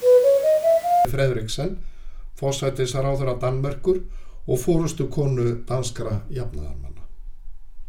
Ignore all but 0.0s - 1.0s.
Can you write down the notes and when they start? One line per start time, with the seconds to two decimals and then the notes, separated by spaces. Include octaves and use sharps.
0.03 B4
0.23 C#5
0.43 D#5
0.63 E5
0.83 F5